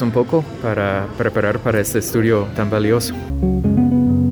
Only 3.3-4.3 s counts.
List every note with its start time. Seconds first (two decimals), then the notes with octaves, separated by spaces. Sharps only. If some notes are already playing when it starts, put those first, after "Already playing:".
Already playing: C#2 C#3
3.43 F#3
3.64 F#2 C#3 G#3
3.77 B3
3.92 B3
4.06 F#2 C#3